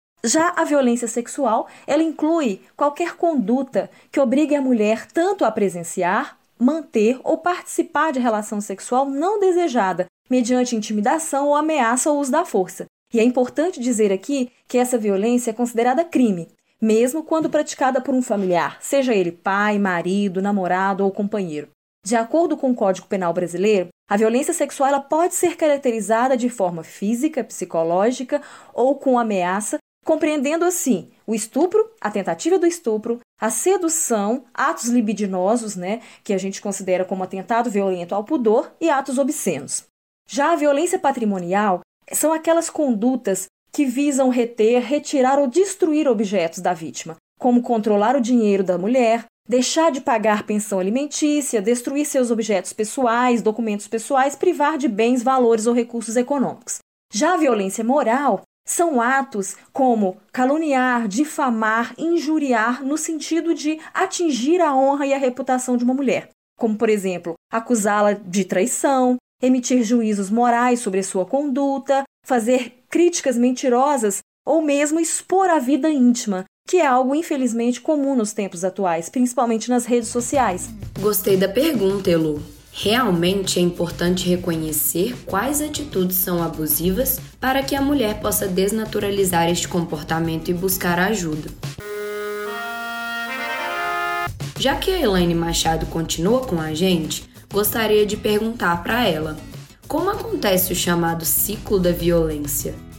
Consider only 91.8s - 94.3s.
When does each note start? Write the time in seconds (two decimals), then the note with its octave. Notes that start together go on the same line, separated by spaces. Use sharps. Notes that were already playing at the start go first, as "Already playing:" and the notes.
Already playing: G#3
92.46 A#3
93.27 C4
93.38 A#3 D4
93.48 C4 D#4
93.58 D4 F4
93.68 F4 G#4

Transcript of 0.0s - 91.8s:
Já a violência sexual, ela inclui qualquer conduta que obrigue a mulher tanto a presenciar, manter ou participar de relação sexual não desejada, mediante intimidação ou ameaça ou uso da força. E é importante dizer aqui que essa violência é considerada crime, mesmo quando praticada por um familiar, seja ele pai, marido, namorado ou companheiro. De acordo com o Código Penal brasileiro, a violência sexual pode ser caracterizada de forma física, psicológica ou com ameaça, compreendendo assim o estupro, a tentativa do estupro, a sedução, atos libidinosos, né, que a gente considera como atentado violento ao pudor, e atos obscenos. Já a violência patrimonial são aquelas condutas que visam reter, retirar ou destruir objetos da vítima, como controlar o dinheiro da mulher, deixar de pagar pensão alimentícia, destruir seus objetos pessoais, documentos pessoais, privar de bens, valores ou recursos econômicos. Já a violência moral são atos como caluniar, difamar, injuriar no sentido de atingir a honra e a reputação de uma mulher, como por exemplo, acusá-la de traição, emitir juízos morais sobre sua conduta, fazer críticas mentirosas ou mesmo expor a vida íntima, que é algo infelizmente comum nos tempos atuais, principalmente nas redes sociais. Gostei da pergunta, Elu. Realmente é importante reconhecer quais atitudes são abusivas para que a mulher possa desnaturalizar este comportamento e buscar ajuda.